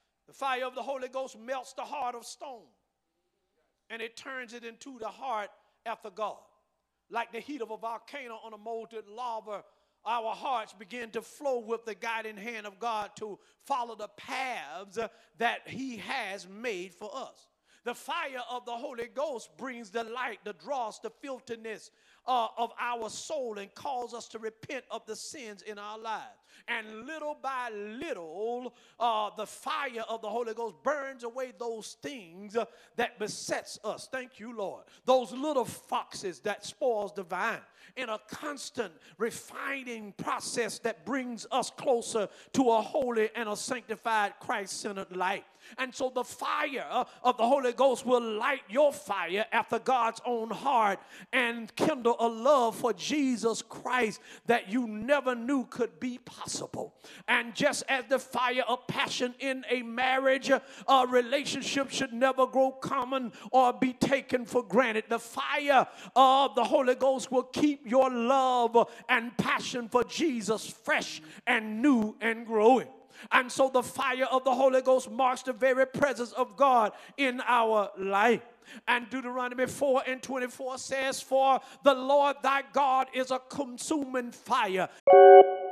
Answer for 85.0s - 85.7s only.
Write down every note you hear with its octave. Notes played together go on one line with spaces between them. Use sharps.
G4 C#5 F#5